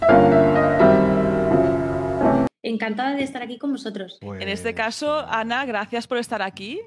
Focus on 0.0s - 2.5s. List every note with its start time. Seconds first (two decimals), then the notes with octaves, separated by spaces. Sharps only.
0.02 E5
0.08 G2 D3 F3 A#3 C#4 F5
0.32 E5
0.55 D#5
0.79 F#2 D#3 G3 C4 E5
1.50 F#2 C#3 F3
2.21 C3 E3 A3 C#4